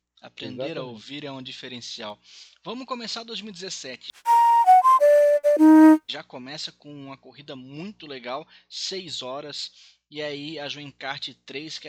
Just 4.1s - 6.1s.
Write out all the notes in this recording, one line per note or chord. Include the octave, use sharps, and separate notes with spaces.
A#5
F#5
C6
D5
D5
D#4